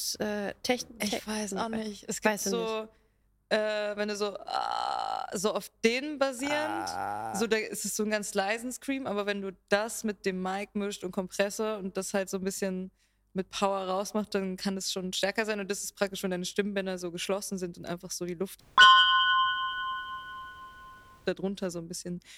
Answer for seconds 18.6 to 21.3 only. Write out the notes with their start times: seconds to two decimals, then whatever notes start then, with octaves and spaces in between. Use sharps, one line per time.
18.78 C6 F#6 F#7 G7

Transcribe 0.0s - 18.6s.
äh, Techniken. Ich weiß auch nicht. Es gibt so, äh, wenn du so, ah, so auf den basierend, ah. so da ist es so ein ganz leisen Scream, aber wenn du das mit dem Mic mischt und Kompressor und das halt so ein bisschen mit Power rausmacht, dann kann es schon stärker sein. Und das ist praktisch, wenn deine Stimmbänder so geschlossen sind und einfach so die Luft